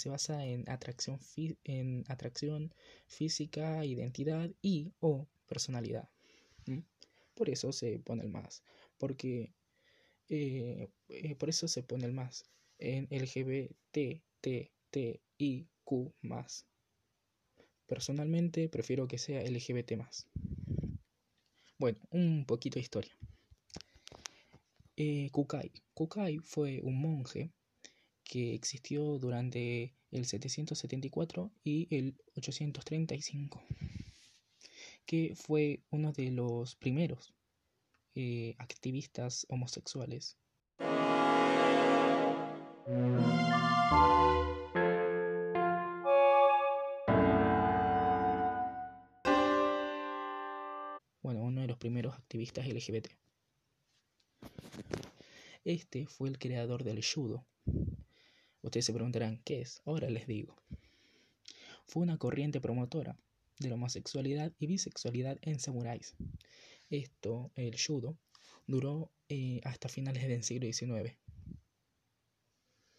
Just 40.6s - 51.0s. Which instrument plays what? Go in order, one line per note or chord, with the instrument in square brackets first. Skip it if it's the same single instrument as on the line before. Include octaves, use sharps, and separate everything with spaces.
[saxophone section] B2 D#3 E3 G#3 A#3 C#4
[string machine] B2 [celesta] C#5
[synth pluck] E3 A#3 B3 [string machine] F5 C6
[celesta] D6 A6
[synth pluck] D#2 D4 [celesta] F#4 A5 C6 [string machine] B4
[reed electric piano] F3 A4 G#6
F4
[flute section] C#5 G#5 D6
[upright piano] C2 F#2 A2 [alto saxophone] F#5
[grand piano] D4 G4 C5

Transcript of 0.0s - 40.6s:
se basa en atracción, en atracción física, identidad y o personalidad. ¿Mm? Por eso se pone el más, porque eh, eh, por eso se pone el más en LGBTTIQ más. Personalmente prefiero que sea LGBT más. Bueno, un poquito de historia. Eh, Kukai. Kukai fue un monje que existió durante el 774 y el 835, que fue uno de los primeros eh, activistas homosexuales,